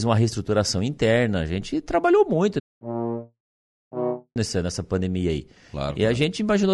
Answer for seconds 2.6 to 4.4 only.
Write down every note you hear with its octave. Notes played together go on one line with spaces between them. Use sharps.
A#2
B2 D#3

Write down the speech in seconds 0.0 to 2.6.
uma reestruturação interna, a gente trabalhou muito